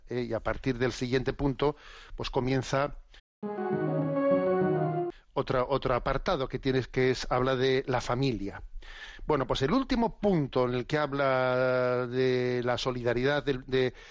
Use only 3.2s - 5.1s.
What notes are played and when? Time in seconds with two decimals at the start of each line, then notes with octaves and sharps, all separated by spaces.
3.43 G#3
3.58 F#4
3.73 D#3
3.87 C#4
4.02 C#4
4.16 C#5
4.31 F#3
4.46 F#4
4.61 D#3
4.75 F4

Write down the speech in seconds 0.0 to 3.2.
¿eh? Y a partir del siguiente punto, pues comienza